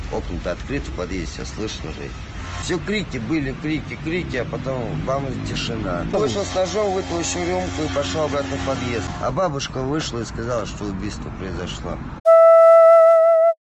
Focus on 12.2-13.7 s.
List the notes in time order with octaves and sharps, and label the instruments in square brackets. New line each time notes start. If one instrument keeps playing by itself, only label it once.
[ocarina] E5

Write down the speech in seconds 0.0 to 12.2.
Окна-то открыты в подъезде, слышно же. Все крики были, крики, крики, а потом бам, тишина. Вышел с ножом, еще рюмку и пошел обратно в подъезд. А бабушка вышла и сказала, что убийство произошло.